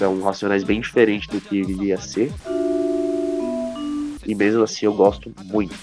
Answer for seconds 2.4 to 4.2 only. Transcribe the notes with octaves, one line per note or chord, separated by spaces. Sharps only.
D4 F4 F#4 E5
B3 E5
D4